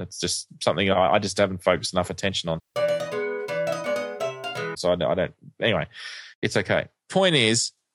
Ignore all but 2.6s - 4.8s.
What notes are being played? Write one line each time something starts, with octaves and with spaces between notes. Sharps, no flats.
E3 D5
D5
D#5
G#3 B3
E3 D5
E5
D#5
G#3 B3 D5
D#5
C3 E5
F5
E3 G#3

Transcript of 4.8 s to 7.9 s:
So I, don't- I don't. Anyway, it's okay. Point is,